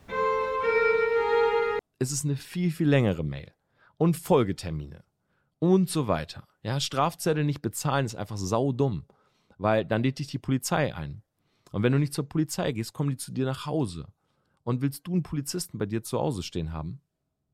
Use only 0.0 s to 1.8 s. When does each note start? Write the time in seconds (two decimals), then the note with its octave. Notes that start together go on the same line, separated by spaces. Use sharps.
0.10 A4 C5
0.62 A4 A#4
1.13 G#4 A#4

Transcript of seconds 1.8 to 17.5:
ist es eine viel, viel längere Mail. Und Folgetermine. Und so weiter. Ja, Strafzettel nicht bezahlen ist einfach saudumm. Weil dann lädt dich die Polizei ein. Und wenn du nicht zur Polizei gehst, kommen die zu dir nach Hause. Und willst du einen Polizisten bei dir zu Hause stehen haben?